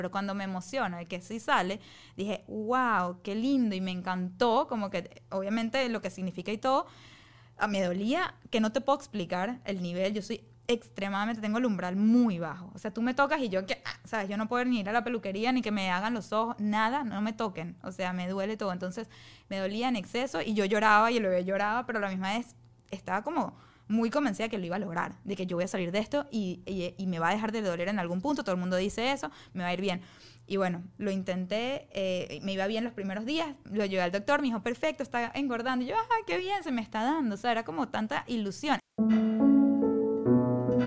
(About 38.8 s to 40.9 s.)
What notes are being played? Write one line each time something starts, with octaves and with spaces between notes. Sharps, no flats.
A3
C#4
A4
B2
B3